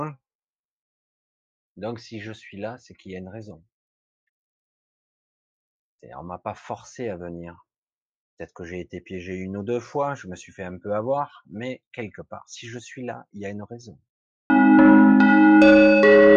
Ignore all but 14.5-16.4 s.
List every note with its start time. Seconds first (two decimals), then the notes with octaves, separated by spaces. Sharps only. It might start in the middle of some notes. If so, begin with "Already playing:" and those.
Already playing: G#3 C4 D#4
14.79 G#3
15.20 D#4
15.62 C#5
16.03 G#4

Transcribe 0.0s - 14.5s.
hein. Donc si je suis là, c'est qu'il y a une raison. On m'a pas forcé à venir. Peut-être que j'ai été piégé une ou deux fois, je me suis fait un peu avoir, mais quelque part, si je suis là, il y a une raison.